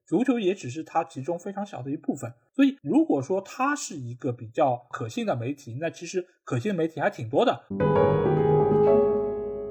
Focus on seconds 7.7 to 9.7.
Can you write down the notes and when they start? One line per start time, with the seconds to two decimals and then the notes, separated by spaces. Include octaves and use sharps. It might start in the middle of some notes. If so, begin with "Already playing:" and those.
Already playing: G2 G3
7.80 G#1 G#4 B4
7.95 A#4 C#5
8.03 G#1
8.25 G#1 G4 A#4
8.37 G#4
8.49 G#1
8.60 G4
8.71 G#3 G#4
8.87 C#5 E5
8.94 G#3